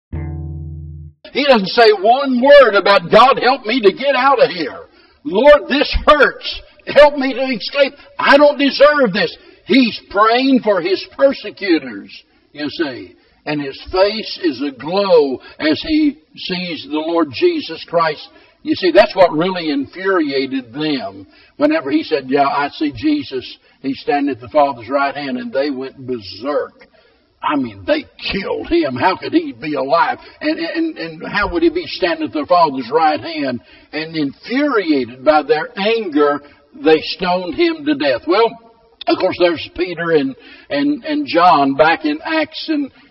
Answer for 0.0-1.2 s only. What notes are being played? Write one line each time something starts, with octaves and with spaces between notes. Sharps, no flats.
E2 D3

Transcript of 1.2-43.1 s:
He doesn't say one word about God help me to get out of here. Lord, this hurts. Help me to escape. I don't deserve this. He's praying for his persecutors, you see and his face is aglow as he sees the Lord Jesus Christ. You see, that's what really infuriated them. Whenever he said, yeah, I see Jesus, he's standing at the Father's right hand, and they went berserk. I mean, they killed him. How could he be alive? And, and, and how would he be standing at the Father's right hand? And infuriated by their anger, they stoned him to death. Well, of course, there's Peter and, and, and John back in Acts and,